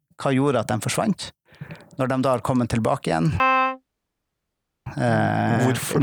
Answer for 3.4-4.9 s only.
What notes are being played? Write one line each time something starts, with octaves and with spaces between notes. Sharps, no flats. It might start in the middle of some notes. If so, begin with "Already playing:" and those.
Already playing: C4